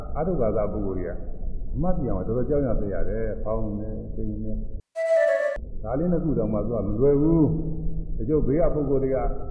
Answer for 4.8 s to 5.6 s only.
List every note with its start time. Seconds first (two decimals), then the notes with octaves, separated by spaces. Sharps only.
4.96 E5
5.06 E5
5.16 D5
5.27 C#5
5.36 D5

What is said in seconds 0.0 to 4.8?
အာထုဘာသာပုဂ္ဂိုလ်တွေကမှတ်ပြအောင်တော်တော်ကြောင်းရဆက်ရတယ်ဖောင်းနေပိန်နေ